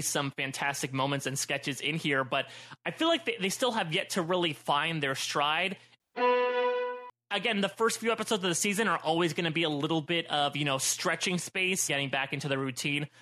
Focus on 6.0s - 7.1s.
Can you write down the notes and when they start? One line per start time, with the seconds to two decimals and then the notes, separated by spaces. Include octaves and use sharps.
6.17 B3 B4
6.49 B4